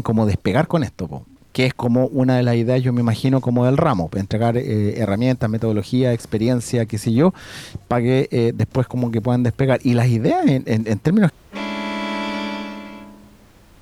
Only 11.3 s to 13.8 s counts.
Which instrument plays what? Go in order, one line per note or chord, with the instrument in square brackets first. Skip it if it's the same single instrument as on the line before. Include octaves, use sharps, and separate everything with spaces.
[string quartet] G#3 A3 C#4 D4 E4